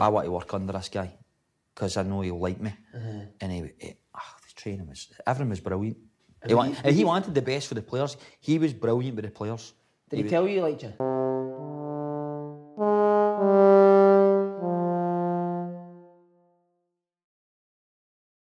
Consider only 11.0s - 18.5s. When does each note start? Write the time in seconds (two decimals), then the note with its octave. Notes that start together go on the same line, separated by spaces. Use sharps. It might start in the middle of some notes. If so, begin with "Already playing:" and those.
Already playing: C3
11.59 D3
12.79 G#3
13.40 G3
14.60 F3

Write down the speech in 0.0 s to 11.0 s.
I want to work under this guy because I know he'll like me. Uh-huh. And he, he ah, the training was, everything was brilliant. He, wa- and he wanted the best for the players. He was brilliant with the players. Did he, was- tell you he liked you?